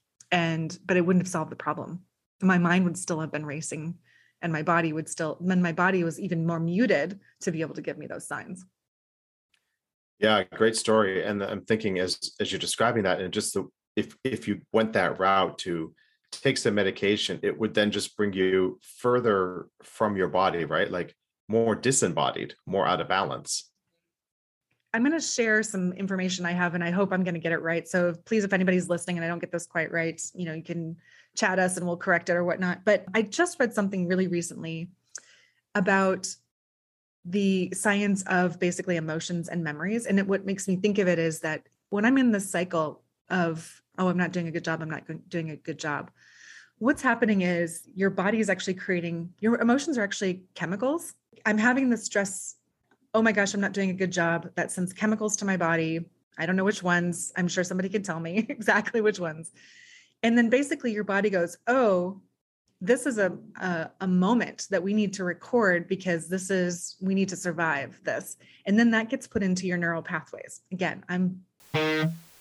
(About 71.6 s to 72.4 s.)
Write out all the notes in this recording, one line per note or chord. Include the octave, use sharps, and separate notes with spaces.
D#3